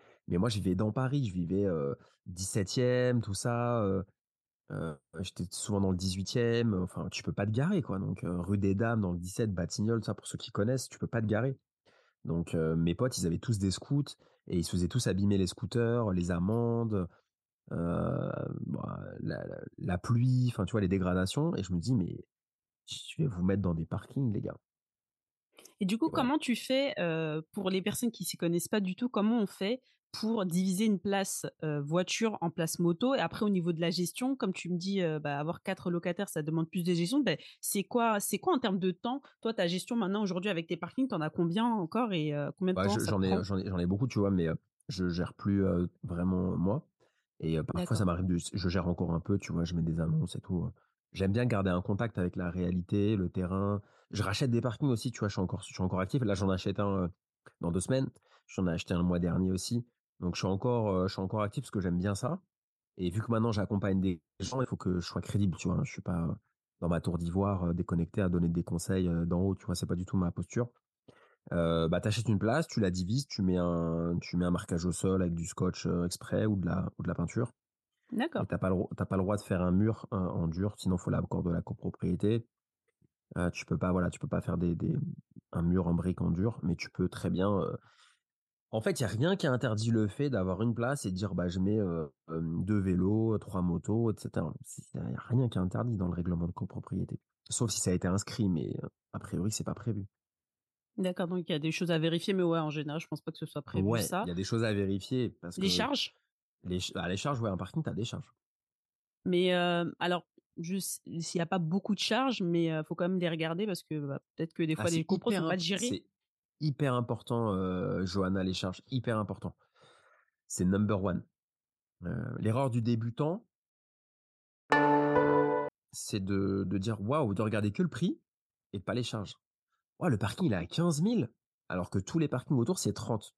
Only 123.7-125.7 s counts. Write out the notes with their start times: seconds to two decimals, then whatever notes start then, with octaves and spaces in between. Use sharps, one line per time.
124.72 D3 D4
125.15 B4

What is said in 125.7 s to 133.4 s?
c'est de, de dire waouh, de regarder que le prix et de pas les charges. Ouais, le parking il est à 15 000, alors que tous les parkings autour c'est 30.